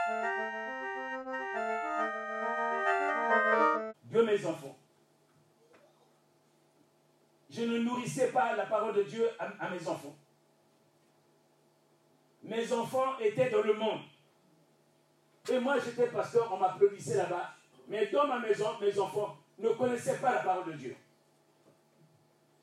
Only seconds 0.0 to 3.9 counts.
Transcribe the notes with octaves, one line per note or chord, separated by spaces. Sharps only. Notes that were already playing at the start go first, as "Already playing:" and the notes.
Already playing: F5 A5
A3
G4 G5 A#5
A3
A3
C4
G4
C4
C4
C4
G5 A#5
G4
A3 F5 A5
A4
D#4
A3 D#5 G5
A3
A3
A#3
A#3
G4
G4 F5 A5
D4
D#5 G5
A#3
A3 C5 D#5
A3
A#4 D5
D#4
A3